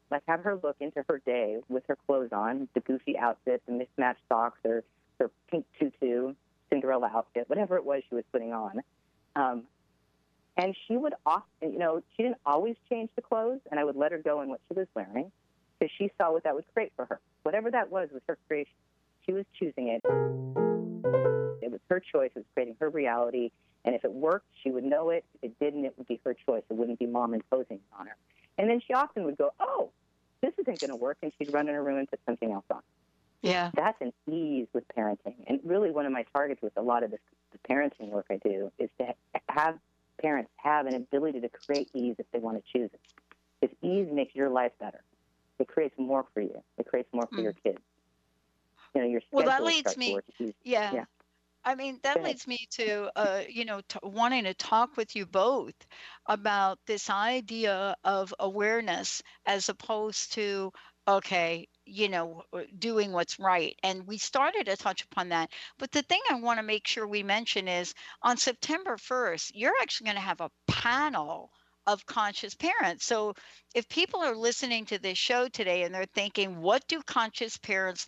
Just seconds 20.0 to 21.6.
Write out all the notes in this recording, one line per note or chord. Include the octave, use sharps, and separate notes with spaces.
B4
C3 G#4 A#4
F3 A3 G#4 A#4
C3 B4
C5
A4 B4